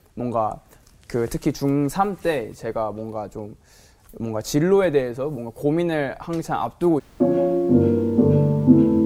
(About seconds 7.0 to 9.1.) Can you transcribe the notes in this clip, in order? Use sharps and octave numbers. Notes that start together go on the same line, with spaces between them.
F3 C#4 F4 C#5
G2 E3 A#3
G2 D3 A3 D4 A4
F2 E3 A3 E4